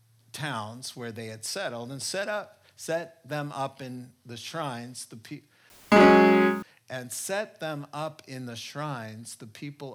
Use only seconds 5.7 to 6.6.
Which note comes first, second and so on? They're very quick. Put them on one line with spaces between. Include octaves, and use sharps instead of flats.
G#3 F#3 C#4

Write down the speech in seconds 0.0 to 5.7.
towns where they had settled and set up set them up in the shrines the pe-